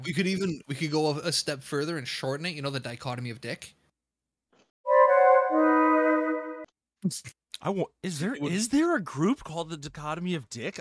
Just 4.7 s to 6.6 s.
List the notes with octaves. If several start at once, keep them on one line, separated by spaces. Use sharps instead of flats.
C5 D5 B5
C5 C#5 F#5
D#4 B4 D#5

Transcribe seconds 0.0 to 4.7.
we could even we could go a, a step further and shorten it. You know, the dichotomy of Dick.